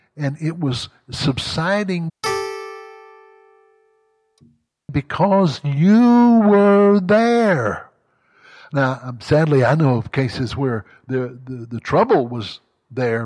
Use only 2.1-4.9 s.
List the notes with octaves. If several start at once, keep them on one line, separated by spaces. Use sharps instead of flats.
G4 A4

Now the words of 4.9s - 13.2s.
because you were there. Now, um, sadly, I know of cases where the, the, the trouble was there